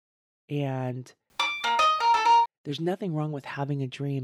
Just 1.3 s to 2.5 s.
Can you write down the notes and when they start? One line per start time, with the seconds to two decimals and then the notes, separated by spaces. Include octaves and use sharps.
1.40 D6
1.64 A#3
1.79 D#5
2.00 A#4
2.14 A4
2.25 A#4